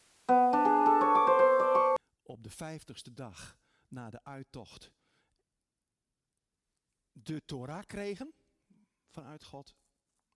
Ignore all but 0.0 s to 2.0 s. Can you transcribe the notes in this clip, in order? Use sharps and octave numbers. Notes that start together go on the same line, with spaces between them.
B3
D4
G#4
A4
C#5
D6
C5
C5
D5
C#6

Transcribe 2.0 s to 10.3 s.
op de vijftigste dag na de uittocht de Torah kregen vanuit God.